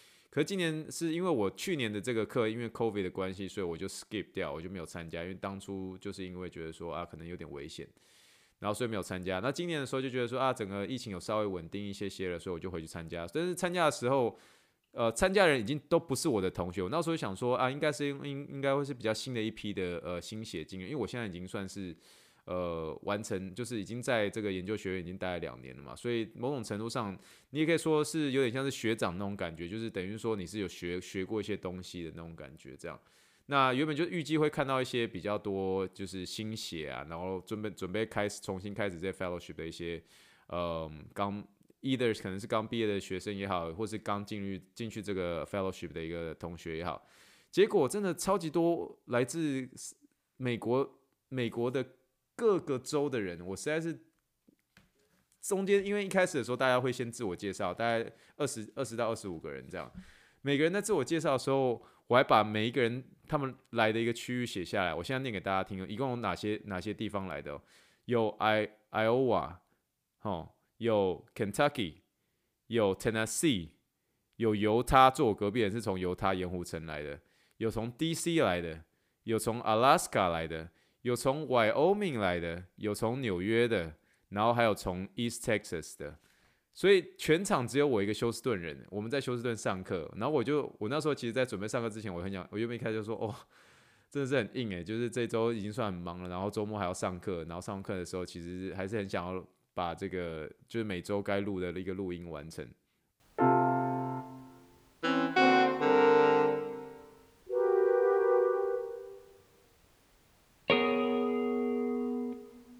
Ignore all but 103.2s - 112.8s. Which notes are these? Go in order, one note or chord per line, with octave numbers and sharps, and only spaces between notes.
C3 F4 A4
E3 C4 C#4
D3 A#3 C4 F#4
D3 G3 C4 A#4
F#4 G4 A#4 B4
B3 G#4 A#4 C#5